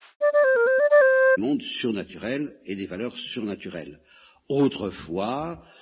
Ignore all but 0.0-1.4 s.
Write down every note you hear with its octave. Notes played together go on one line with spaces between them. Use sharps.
D5
D5
C5
A#4
C5
D5
D5
C5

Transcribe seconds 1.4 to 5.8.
monde surnaturel et des valeurs surnaturelles. Autrefois,